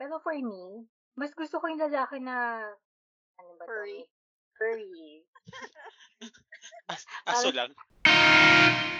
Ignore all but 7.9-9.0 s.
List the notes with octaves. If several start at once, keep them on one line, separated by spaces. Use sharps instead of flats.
D#4 F4